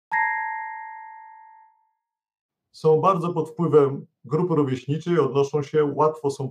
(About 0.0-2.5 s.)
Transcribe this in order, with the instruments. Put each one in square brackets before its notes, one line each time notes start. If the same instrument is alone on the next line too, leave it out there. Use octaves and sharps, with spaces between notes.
[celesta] A5 A#5 G#6 A#6 C7